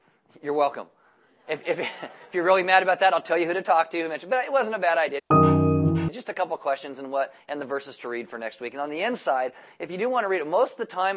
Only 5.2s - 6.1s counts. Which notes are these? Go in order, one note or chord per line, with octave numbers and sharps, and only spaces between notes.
F#2 D#3 D#6
E3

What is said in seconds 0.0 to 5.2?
You're welcome. If, if, if, you're really mad about that, I'll tell you who to talk to. But it wasn't a bad idea.